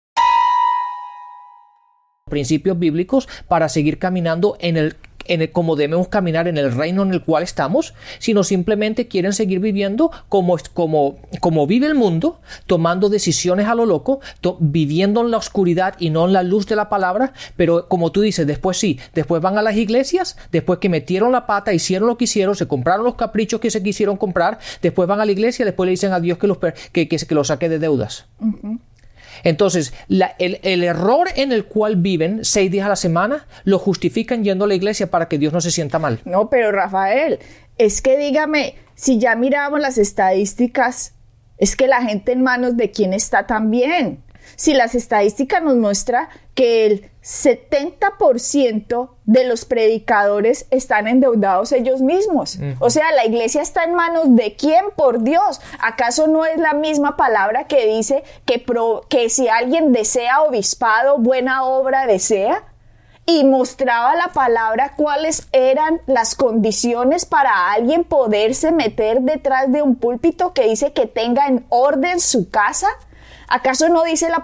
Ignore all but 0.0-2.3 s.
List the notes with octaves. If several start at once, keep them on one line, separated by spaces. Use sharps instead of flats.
G#5 A#5 B5